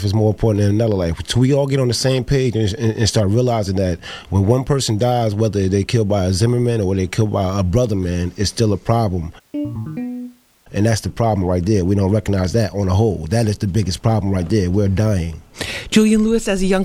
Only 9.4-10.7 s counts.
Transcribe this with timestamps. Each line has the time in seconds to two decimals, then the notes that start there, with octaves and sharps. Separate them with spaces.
9.54 D4
9.65 A#2
9.75 A2
9.86 D#3
9.97 B3